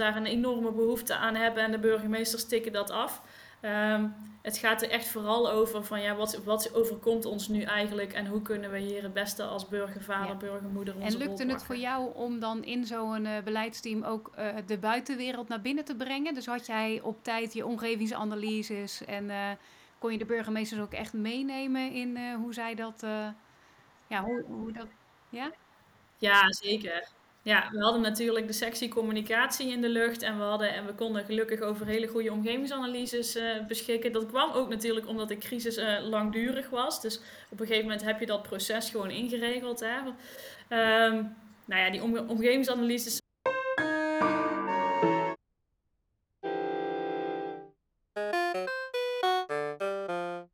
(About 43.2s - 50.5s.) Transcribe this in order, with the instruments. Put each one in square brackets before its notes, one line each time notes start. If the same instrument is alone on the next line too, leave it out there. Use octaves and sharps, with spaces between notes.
[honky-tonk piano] C5
[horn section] D#4 [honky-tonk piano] G#6
[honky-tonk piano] G1 D6 [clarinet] E4
[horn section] F#2 C#5 [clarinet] A#5
[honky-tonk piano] E3 A4
[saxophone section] D3 E3 F3 G4
[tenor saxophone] G#3
F4
F#3
C5
B4
F#4
D3
G3
F3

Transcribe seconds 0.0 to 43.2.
daar een enorme behoefte aan hebben. En de burgemeesters tikken dat af. Um, het gaat er echt vooral over van ja, wat, wat overkomt ons nu eigenlijk en hoe kunnen we hier het beste als burgervader, ja. burgermoeder onze En lukte het voor jou om dan in zo'n uh, beleidsteam ook uh, de buitenwereld naar binnen te brengen? Dus had jij op tijd je omgevingsanalyses en uh, kon je de burgemeesters ook echt meenemen in hoe zij dat, ja, hoe, hoe dat, ja? Ja, zeker. Ja, we hadden natuurlijk de sectie communicatie in de lucht en we, hadden, en we konden gelukkig over hele goede omgevingsanalyses uh, beschikken. Dat kwam ook natuurlijk omdat de crisis uh, langdurig was. Dus op een gegeven moment heb je dat proces gewoon ingeregeld. Hè. Um, nou ja, die omgevingsanalyses